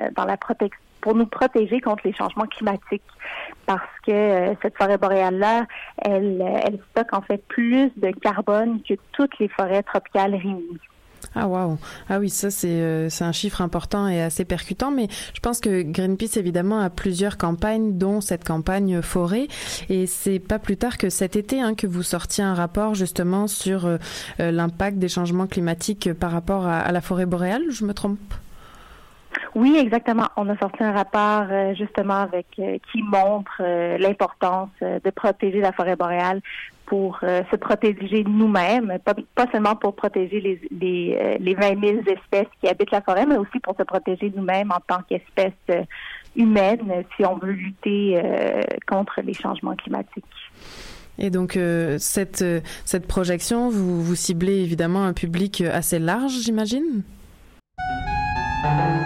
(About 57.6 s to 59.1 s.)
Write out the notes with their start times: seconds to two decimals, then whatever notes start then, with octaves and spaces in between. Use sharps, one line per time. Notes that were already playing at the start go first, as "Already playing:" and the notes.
57.78 C#3 F#5
57.89 C3
58.00 B2
58.07 C3 G#5
58.23 C3
58.35 B2 A5
58.49 C3
58.63 D3 G#5
58.78 E3